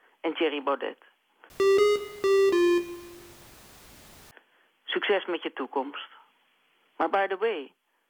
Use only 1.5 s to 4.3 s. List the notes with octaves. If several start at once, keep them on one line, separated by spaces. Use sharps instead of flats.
G4
G#4
G4
F4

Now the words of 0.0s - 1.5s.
en Thierry Baudet.